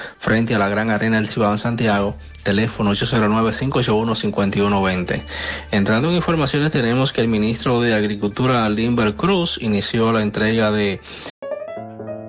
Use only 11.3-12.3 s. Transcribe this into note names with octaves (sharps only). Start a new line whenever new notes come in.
C#5
D5
D#5
E5
A2 F5
A2
D#5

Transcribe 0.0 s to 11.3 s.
frente a la Gran Arena del en Santiago, teléfono 809-581-5120. Entrando en informaciones tenemos que el ministro de Agricultura, Limber Cruz, inició la entrega de